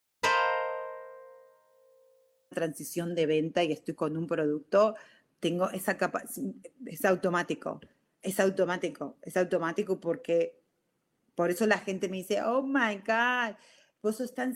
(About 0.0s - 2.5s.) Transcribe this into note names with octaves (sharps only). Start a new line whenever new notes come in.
A#4 C5 D#5 F5 A5 B5